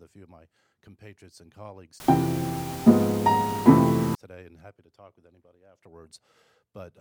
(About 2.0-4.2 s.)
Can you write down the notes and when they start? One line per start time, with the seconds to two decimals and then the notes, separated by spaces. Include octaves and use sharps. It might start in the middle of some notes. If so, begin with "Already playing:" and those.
2.08 F2 C3 E3 G5
2.86 G#2 F3 G#3 B3
3.26 A#5
3.66 F2 C3 E3 A3 B5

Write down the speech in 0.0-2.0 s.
a few of my compatriots and colleagues